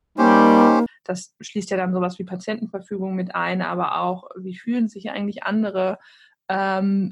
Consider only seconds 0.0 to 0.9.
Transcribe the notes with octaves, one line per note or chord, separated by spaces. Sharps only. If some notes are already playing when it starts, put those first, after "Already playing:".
G3 A#3 C#4 D#4 G4 C5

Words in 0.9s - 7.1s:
Das schließt ja dann sowas wie Patientenverfügung mit ein, aber auch, wie fühlen sich eigentlich andere? Ähm,